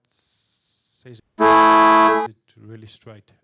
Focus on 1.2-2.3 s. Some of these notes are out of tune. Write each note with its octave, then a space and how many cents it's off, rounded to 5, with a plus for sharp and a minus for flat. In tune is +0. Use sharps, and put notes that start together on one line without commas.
A3 +0 E4 +0 G#4 +0